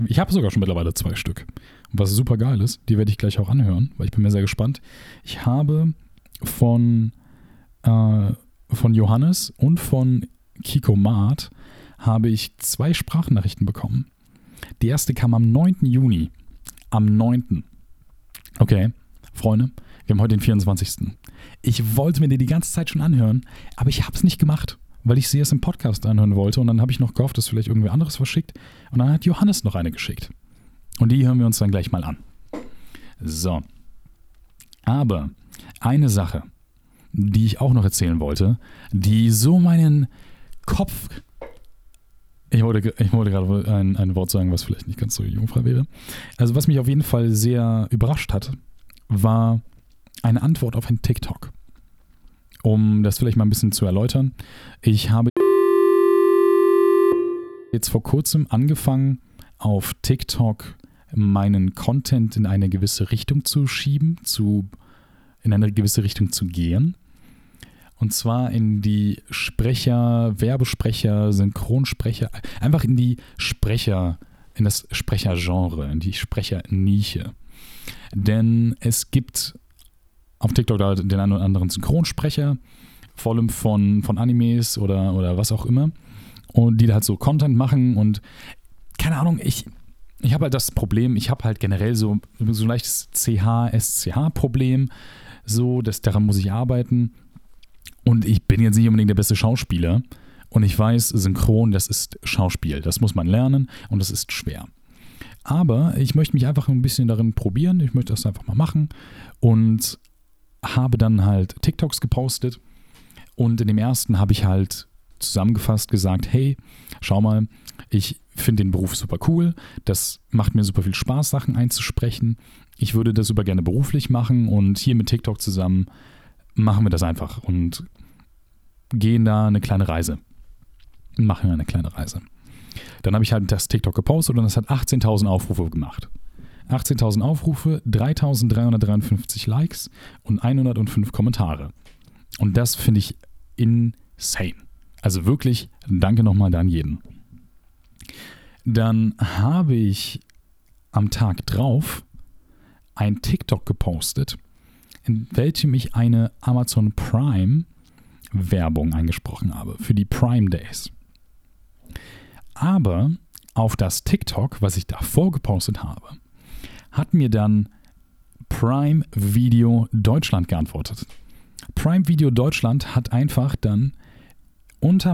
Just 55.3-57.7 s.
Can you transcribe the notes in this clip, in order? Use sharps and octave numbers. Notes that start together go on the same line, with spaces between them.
F4 G4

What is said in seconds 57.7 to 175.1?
jetzt vor kurzem angefangen, auf TikTok meinen Content in eine gewisse Richtung zu schieben, zu, in eine gewisse Richtung zu gehen. Und zwar in die Sprecher, Werbesprecher, Synchronsprecher, einfach in die Sprecher, in das Sprechergenre, in die Sprechernische. Denn es gibt auf TikTok den einen oder anderen Synchronsprecher, vor allem von, von Animes oder, oder was auch immer. Und die da halt so Content machen und keine Ahnung, ich, ich habe halt das Problem, ich habe halt generell so, so ein leichtes CH-SCH-Problem. So, das, daran muss ich arbeiten. Und ich bin jetzt nicht unbedingt der beste Schauspieler. Und ich weiß, synchron, das ist Schauspiel. Das muss man lernen und das ist schwer. Aber ich möchte mich einfach ein bisschen darin probieren. Ich möchte das einfach mal machen. Und habe dann halt TikToks gepostet und in dem ersten habe ich halt zusammengefasst gesagt, hey, schau mal, ich finde den Beruf super cool, das macht mir super viel Spaß, Sachen einzusprechen. Ich würde das super gerne beruflich machen und hier mit TikTok zusammen machen wir das einfach und gehen da eine kleine Reise. Machen eine kleine Reise. Dann habe ich halt das TikTok gepostet und das hat 18.000 Aufrufe gemacht. 18.000 Aufrufe, 3.353 Likes und 105 Kommentare. Und das finde ich insane. Also wirklich, danke nochmal an jeden. Dann habe ich am Tag drauf ein TikTok gepostet, in welchem ich eine Amazon Prime Werbung eingesprochen habe für die Prime Days. Aber auf das TikTok, was ich davor gepostet habe, hat mir dann Prime Video Deutschland geantwortet. Prime Video Deutschland hat einfach dann unter